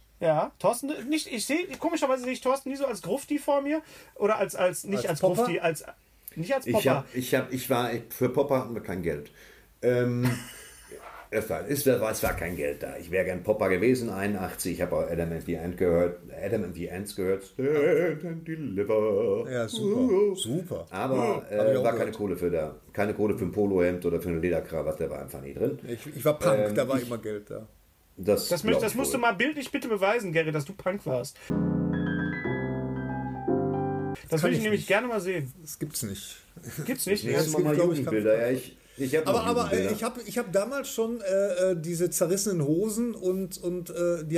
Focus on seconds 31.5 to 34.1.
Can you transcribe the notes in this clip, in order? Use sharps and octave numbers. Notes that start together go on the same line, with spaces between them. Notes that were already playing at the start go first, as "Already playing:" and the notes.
Already playing: F2 D3 G#3 B3
G#6
G6
G#6
B6
C2 C3 G3 B3 G#6
G6
G#5
G#5
G5
G2 D3 G3 C4 F5
G5
G5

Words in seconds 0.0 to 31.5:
Ja, Thorsten, nicht, ich sehe, komischerweise sehe ich Thorsten nie so als Grufti vor mir. Oder als, als, nicht Als als, Popper? Grufti, als, nicht als Ich, Popper. hab, ich, hab, ich war, für Popper hatten wir kein Geld. Ähm, es, war, es, war, es war kein Geld da. Ich wäre gern Popper gewesen, 81. Ich habe auch Adam and the Ant gehört. Adam and the Ants gehört. Stand and deliver. Ja, super. Super. Aber ich äh, war keine gehört. Kohle für da. Keine Kohle für ein Polohemd oder für eine Lederkrawatte, war einfach nie drin. Ich, ich war Punk, Ähm, da war ich- immer Geld da. Das, Das, möcht, das musst du wohl. mal bildlich bitte beweisen, Gary, dass du Punk warst.